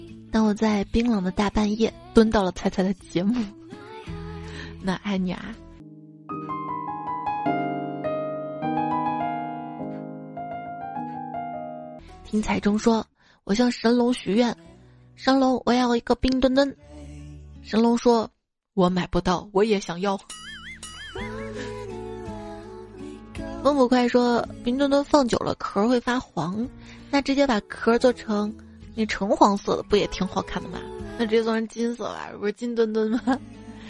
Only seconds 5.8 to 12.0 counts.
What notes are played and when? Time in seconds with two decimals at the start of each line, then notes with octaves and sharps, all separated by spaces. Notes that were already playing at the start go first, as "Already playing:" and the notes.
Already playing: D#3 G#3 D4
6.29 D#3 G3 D4 D#6
6.49 C6
6.68 B5
6.88 G#5
7.07 B5
7.26 G#5
7.46 D3 G3 C4 D#4 F5
8.04 D#5
8.62 D#3 B3 D#4 G5
8.77 G#5
8.91 B5
9.06 G#5
9.20 F5
9.79 D#3 G#3 C4 D#4
10.37 F5
10.51 F5
10.66 F5
10.81 G5
10.95 D#3 B3 D#4 G#5
11.14 G5
11.34 F5
11.53 D#5